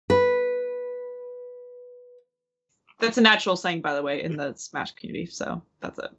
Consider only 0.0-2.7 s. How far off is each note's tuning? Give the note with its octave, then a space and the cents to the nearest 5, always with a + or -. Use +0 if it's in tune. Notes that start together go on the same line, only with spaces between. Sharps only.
B4 -5